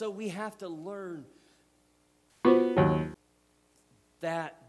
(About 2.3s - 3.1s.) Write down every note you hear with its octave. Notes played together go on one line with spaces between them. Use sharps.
B3 F4 F#4 C5
D#2 F#3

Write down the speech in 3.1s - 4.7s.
that